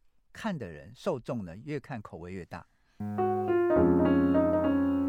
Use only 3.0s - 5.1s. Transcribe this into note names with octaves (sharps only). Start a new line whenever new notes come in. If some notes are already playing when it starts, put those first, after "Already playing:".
Already playing: G#2
F#4
F4
D#4
F2 F3 G#3 C#4
D#4
C#4
D#4
D#4
C#4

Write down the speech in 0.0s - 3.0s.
看的人受众呢越看口味越大。